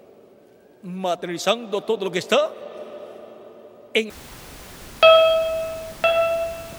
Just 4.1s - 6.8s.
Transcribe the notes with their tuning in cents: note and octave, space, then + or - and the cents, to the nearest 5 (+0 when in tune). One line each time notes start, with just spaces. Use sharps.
E5 -30
E5 +15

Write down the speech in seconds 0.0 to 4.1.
materializando todo lo que está en